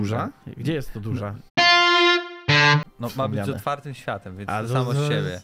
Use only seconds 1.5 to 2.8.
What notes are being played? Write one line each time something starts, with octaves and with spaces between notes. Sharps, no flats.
F4
D3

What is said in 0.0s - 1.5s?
Duża? Gdzie jest to duża?